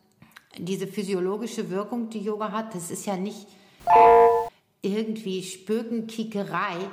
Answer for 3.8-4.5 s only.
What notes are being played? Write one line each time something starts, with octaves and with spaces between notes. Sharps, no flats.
A#4 F5 A5 B5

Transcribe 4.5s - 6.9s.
irgendwie Spökenkickerei,